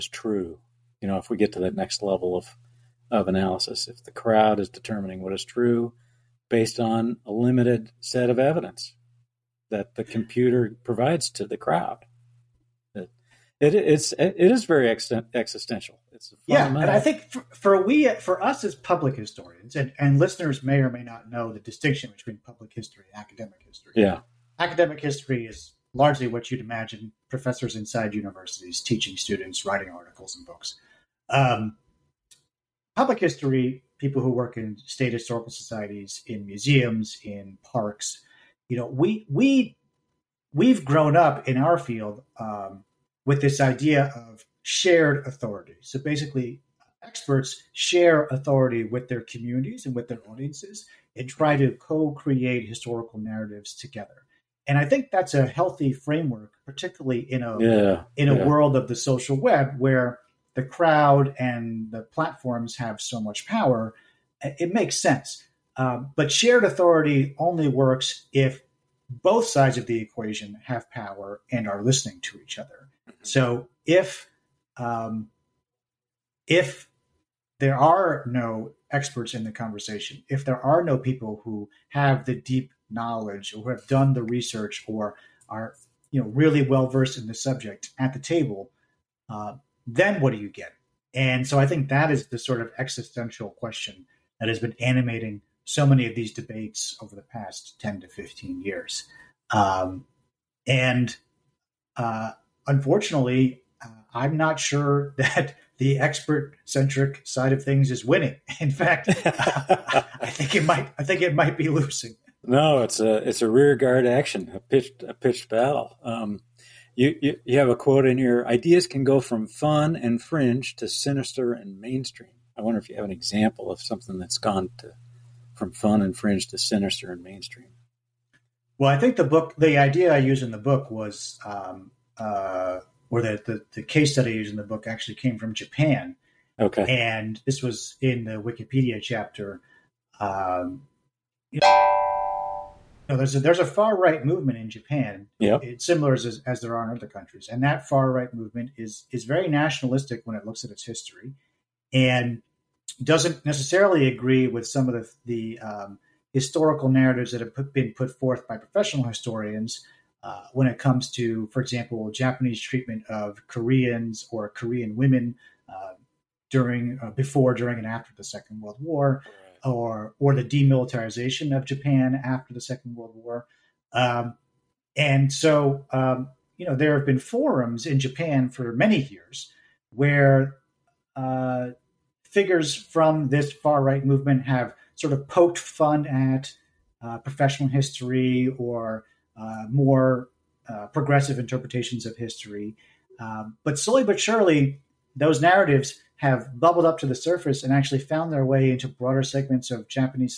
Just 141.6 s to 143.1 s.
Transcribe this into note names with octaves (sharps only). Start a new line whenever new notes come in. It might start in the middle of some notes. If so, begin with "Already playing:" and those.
D5 F#5 G5 A5 B5